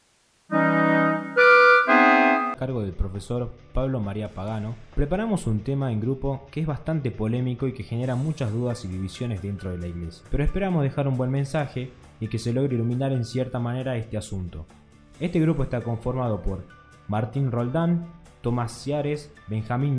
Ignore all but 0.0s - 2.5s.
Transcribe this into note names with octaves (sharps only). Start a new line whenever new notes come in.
E3 G3 C#4 D#4
B4 D6 F6
B3 C4 D#4 G#4 C5 E5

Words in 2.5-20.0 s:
cargo del profesor Pablo María Pagano. Preparamos un tema en grupo que es bastante polémico y que genera muchas dudas y divisiones dentro de la iglesia. Pero esperamos dejar un buen mensaje y que se logre iluminar en cierta manera este asunto. Este grupo está conformado por Martín Roldán, Tomás Ciares, Benjamín